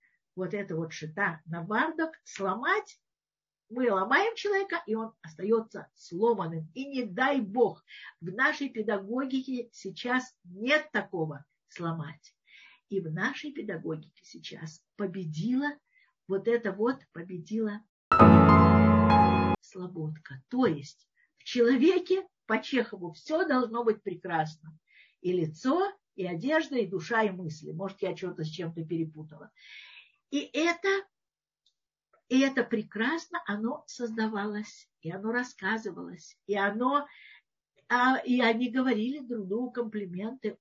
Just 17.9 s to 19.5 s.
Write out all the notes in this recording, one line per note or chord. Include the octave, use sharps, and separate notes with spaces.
E6
F#2 E3 A3 D#6
C6
G#5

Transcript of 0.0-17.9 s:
вот это вот шита на бардах, сломать, мы ломаем человека, и он остается сломанным. И не дай бог, в нашей педагогике сейчас нет такого сломать. И в нашей педагогике сейчас победила вот это вот победила